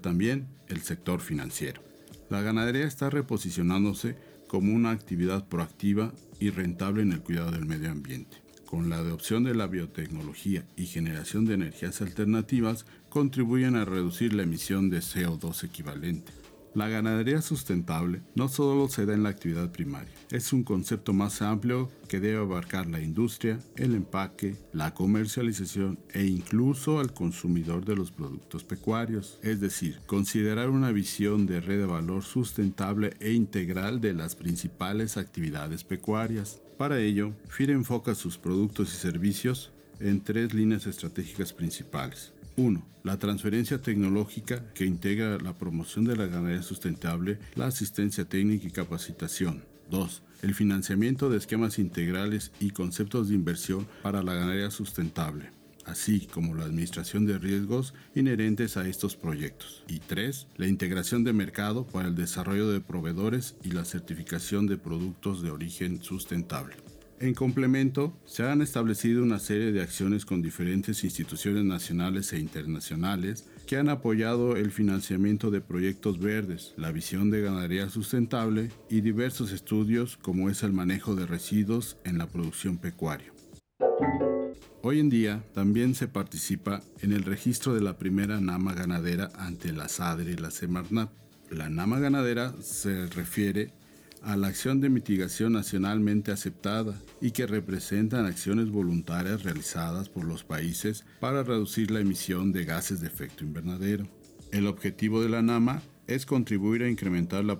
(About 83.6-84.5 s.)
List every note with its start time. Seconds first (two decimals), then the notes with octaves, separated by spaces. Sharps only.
83.80 F#4 A4 A#4 C5 D5 F#5
83.99 A#1 F2 C#3 G5 A5 B6
84.20 C4 F#4 A4 C#5